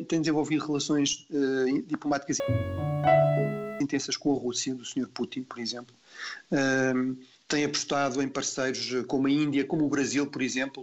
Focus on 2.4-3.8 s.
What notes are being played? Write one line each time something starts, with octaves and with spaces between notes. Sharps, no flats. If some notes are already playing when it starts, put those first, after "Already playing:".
Already playing: C#5
F#1
D3
F#5
D3 E5
G#3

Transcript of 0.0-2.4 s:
tem desenvolvido relações uh, diplomáticas